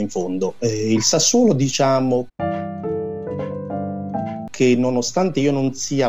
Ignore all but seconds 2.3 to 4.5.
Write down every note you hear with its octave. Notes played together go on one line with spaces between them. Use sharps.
G2 E3 D5 F5
G2 E3 A4
G2 D3 B4
C5
B4
G2 D3 D5 F5
A2 E3 E5 G5